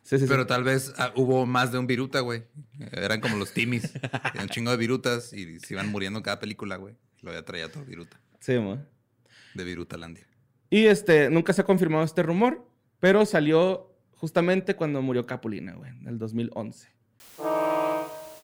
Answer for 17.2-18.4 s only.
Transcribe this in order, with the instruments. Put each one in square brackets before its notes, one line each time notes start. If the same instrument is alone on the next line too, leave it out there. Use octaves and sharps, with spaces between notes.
[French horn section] D3 E3 D#4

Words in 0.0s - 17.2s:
Sí, sí, sí. Pero tal vez ah, hubo más de un viruta, güey. Eran como los timis. Tenían un chingo de virutas y se iban muriendo en cada película, güey. Lo ya traía todo viruta. Sí, mo. De Virutalandia. Y este, nunca se ha confirmado este rumor, pero salió justamente cuando murió Capulina, güey, en el 2011.